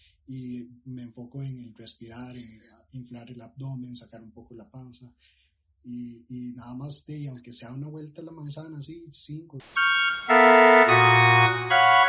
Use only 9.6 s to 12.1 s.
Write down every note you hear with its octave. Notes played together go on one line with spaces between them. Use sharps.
C#6 F6 G6
B3 A4 A#4 E5 F5
A#2 F#4 C#6 D#6
C#5 F5 F#5 B5 C#6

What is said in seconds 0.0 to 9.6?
y me enfoco en el respirar, en inflar el abdomen, sacar un poco la panza, y, y nada más de, aunque sea una vuelta a la manzana, así, 5 o